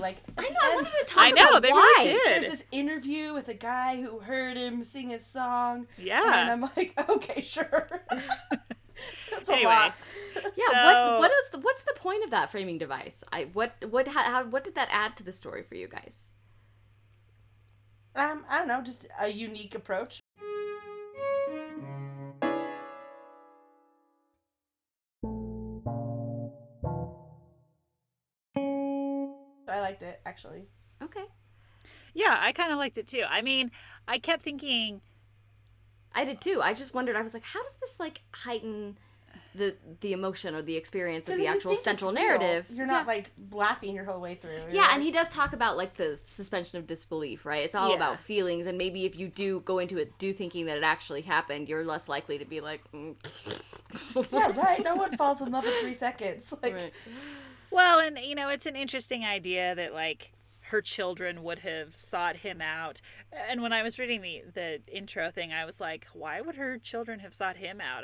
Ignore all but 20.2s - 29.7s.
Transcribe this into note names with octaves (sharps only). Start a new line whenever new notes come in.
G#4
C#5
D#4
C#3
D4 E4 G#4 B4 C#5
A#1 A3
A#2 C#3
E2 B2 D#3 F3
C#4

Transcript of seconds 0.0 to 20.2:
Like I the know. I wanted to talk I know about they why. really did. there's this interview with a guy who heard him sing his song. Yeah. and I'm like, okay, sure. That's a Anyway. lot. Yeah. So- what what is the what's the point of that framing device? I what what how, how what did that add to the story for you guys? Um, I don't know, just a unique approach.